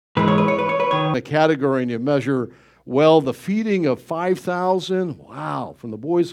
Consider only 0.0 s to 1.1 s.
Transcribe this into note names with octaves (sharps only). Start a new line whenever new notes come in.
G#2 E3 G#3 B4
C#5
B4
C#5
B4
C#5
B4
D#3 C#5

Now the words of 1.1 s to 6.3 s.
a category and you measure, well, the feeding of 5,000, wow, from the boys'